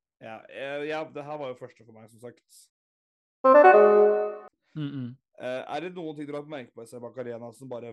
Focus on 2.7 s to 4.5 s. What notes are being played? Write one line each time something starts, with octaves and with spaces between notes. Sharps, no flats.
C4
D4
F#4
G#3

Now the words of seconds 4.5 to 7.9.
Mm -mm. Eh, er det noen ting du har lagt merke på i SR-Bank Arena som bare